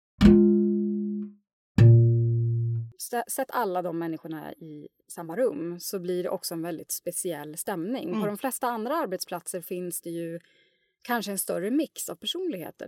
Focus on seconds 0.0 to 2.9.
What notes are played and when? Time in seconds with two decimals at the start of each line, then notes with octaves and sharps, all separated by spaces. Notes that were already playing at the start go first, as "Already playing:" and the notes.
0.21 G#3 F4
1.78 A#2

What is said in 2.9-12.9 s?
sätt alla de människorna i samma rum så blir det också en väldigt speciell stämning. Mm. På de flesta andra arbetsplatser finns det ju kanske en större mix av personligheter